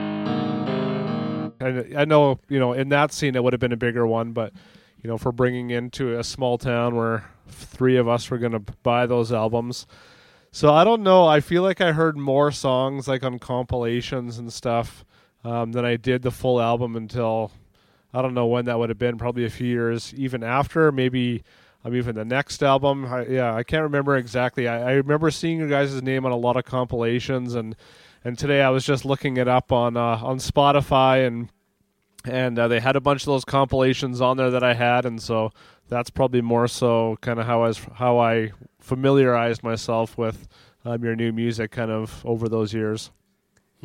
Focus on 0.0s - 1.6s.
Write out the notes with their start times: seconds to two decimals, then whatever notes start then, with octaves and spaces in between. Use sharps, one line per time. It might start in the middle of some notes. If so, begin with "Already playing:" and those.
Already playing: G#2 D#3 G#3 D#4
0.26 A#2 D3
0.66 G#2 C3 D#3 G#3 D#4
1.07 A#2